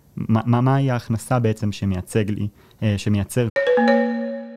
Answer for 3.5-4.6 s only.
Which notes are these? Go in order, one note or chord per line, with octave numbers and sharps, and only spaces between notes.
C#5
B4
A#3
C#5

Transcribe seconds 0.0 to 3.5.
מה, מהי ההכנסה בעצם שמייצג לי, שמייצר